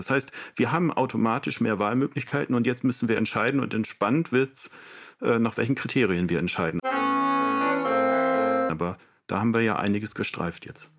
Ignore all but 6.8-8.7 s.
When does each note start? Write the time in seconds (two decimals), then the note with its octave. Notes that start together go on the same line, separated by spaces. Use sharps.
6.83 C4
6.90 A2 B3 C#4
7.13 E3
7.37 A2
7.58 E3 D4
7.71 C#4
7.84 A2 A#3 C4
8.07 E3
8.31 A2